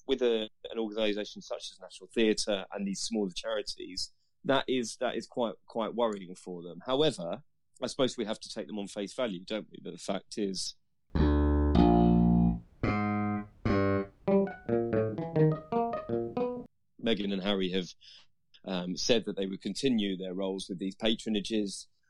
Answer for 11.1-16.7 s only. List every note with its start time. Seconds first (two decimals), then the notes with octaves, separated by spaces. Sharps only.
11.15 D2
11.75 A#1
12.83 G#2
13.65 G2
14.28 G3
14.47 F#5
14.69 A#2
14.93 A2
15.18 E3
15.36 D#3
15.52 D#5
15.72 A#3
15.93 D#5
16.09 A#2
16.37 B3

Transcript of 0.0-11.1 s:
with a, an organisation such as National Theatre and these smaller charities, that is that is quite quite worrying for them. However, I suppose we have to take them on face value, don't we? But the fact is,